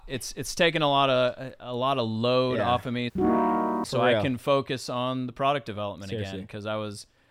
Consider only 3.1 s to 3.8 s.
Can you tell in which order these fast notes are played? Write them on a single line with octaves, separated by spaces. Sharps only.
G3 F#4 D#4 A#3 E4